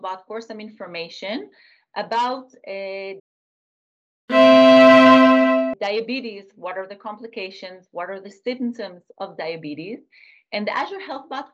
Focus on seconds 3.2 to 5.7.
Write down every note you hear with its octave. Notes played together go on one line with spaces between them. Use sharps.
C4 E5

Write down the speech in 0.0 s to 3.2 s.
Bot for some information about uh,